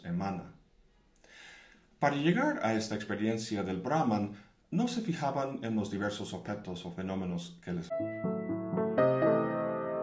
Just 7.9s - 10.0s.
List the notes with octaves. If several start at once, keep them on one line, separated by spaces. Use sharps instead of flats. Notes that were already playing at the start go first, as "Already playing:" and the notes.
Already playing: E5
A2
F#3 A3
A2
F#3 A3
C3 D#5
E3 A3 D#5